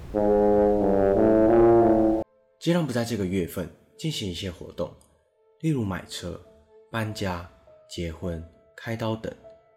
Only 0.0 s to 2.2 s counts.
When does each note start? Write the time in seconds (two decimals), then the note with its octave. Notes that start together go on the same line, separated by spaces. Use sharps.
0.15 G#2
0.81 G2
1.15 A2
1.48 A#2
1.81 A2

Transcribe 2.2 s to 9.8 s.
尽量不在这个月份进行一些活动，例如买车、搬家、结婚、开刀等。